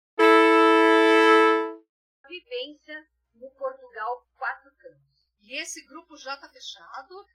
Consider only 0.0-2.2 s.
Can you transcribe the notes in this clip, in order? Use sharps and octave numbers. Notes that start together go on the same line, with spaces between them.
E4 A4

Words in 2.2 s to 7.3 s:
vivência no Portugal Quatro Cantos. E esse grupo já está fechado?